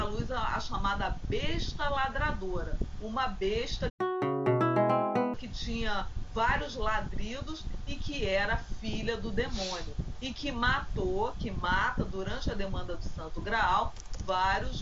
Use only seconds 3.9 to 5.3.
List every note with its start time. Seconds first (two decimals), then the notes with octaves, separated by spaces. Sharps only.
4.00 F#4
4.22 C#3
4.46 B2
4.61 E4
4.76 G#3
4.89 C4
5.15 B3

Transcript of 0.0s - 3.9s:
à luz a, a chamada besta ladradora, uma besta